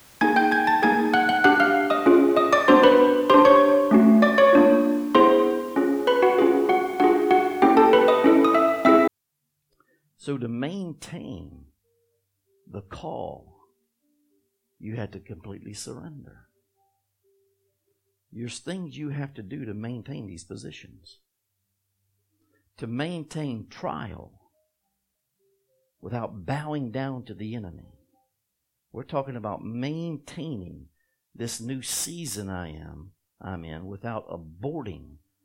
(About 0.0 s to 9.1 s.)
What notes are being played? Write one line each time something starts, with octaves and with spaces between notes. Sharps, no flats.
A#3 D#4 G#4 G#5 G#6
G5 G6
G#5 G#6
A5 A6
A#3 D#4 G#4 G#5 G#6
F#5 F#6
F#5 F#6
D4 G4 F#5 F#6
F5 F6
D#5 D#6
C#4 F4 G#4
D#5 D#6
D5 D6
B3 D4 F#4 C5 C6
B4 B5
D4 G4 C5 C6
C#5 C#6
A3 C#4 F#4
D5 D6
C#5 C#6
A#3 D4 F4
B3 E4 G#4 C5 C6
C#4 F4 G#4
B4 B5
F#4 F#5
C#4 F4 G#4
F#4 F#5
D4 F4 F#4 G#4 F#5
F#4 F#5
A#3 C#4 E4 G4 A4 G5
A4 A5
B4 B5
D#5 D#6
C#4 E4 A4
D#6
E5 E6
C4 E4 G#4 E5 E6